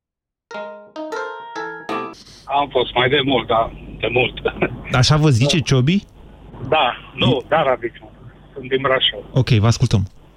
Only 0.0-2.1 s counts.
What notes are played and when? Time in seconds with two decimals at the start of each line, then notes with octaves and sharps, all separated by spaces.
0.51 G#3 A#4
0.96 D#4 E5
1.12 A4 A#4 C5
1.56 E3 A4 G#5 G#6
1.89 C3 A3 B3 E4 D6 D#6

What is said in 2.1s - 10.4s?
Am fost mai de mult, da, de mult. Așa vă zice Ciobi? da, nu, dar adică, sunt din Brașov. Ok, vă ascultăm.